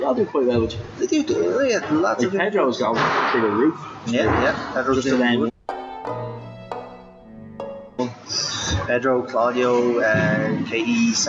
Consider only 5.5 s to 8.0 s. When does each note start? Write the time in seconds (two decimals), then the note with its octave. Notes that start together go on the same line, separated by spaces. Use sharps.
5.69 C4 F#4 A4 G5
6.05 A#1 A2 A#3 D4 B4 D#5
6.39 F#3 E5
6.72 B3
7.22 G1 A2
7.60 C#5